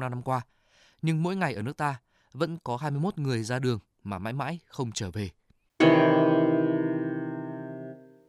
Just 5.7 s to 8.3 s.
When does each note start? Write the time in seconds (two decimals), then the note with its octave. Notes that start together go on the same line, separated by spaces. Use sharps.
5.80 C3 D#3 E3 C#5